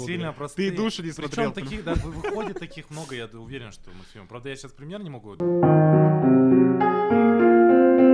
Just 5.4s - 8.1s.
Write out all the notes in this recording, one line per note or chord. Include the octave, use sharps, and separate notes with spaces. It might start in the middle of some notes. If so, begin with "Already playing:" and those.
Already playing: F3
D#3
F#3
C3
F#3
G#4
A#3
F4
C4
C4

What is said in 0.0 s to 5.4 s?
Сильно я. простые. Ты души не смотрел. Причем таких, да, вы- выходит таких много, я уверен, что мультфильмов. Правда, я сейчас пример не могу.